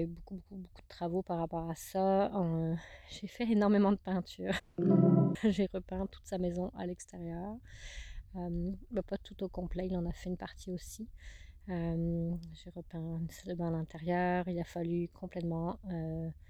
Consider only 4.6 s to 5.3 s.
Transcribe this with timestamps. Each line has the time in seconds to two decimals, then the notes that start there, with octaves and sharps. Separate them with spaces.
4.78 F3
4.82 G3
4.86 C#3
4.90 E4